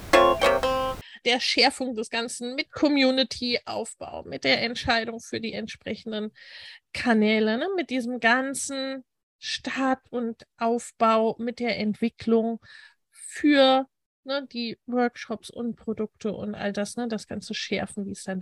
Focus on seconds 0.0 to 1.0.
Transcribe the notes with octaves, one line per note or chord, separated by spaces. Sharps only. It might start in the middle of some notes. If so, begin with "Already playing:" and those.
A3 C4 F4 C#5
C3 A#3 C#5 G5
C4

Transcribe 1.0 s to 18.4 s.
der Schärfung des Ganzen, mit Community-Aufbau, mit der Entscheidung für die entsprechenden Kanäle, ne, mit diesem ganzen Start und Aufbau, mit der Entwicklung für ne, die Workshops und Produkte und all das, ne, das Ganze schärfen, wie es dann